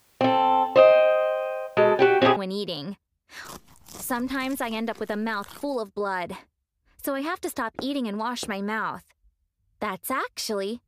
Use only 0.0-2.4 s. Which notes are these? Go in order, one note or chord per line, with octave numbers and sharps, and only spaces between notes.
C4 A4
C5 D#5 G5
B2 G#3 A4
F#4 G4 G5
C4 C#4 E4 G4 G#4